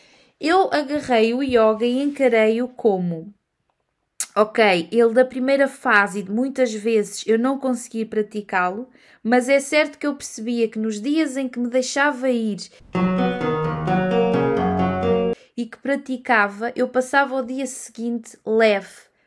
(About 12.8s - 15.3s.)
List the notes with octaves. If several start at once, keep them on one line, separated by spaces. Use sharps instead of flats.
F#3
B3
D#3
D#2
F#3
A#3
C#3
F#2
F#3
A#3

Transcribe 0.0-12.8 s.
eu agarrei o yoga e encarei-o como ok, ele da primeira fase de muitas vezes eu não consegui praticá-lo, mas é certo que eu percebia que nos dias em que me deixava ir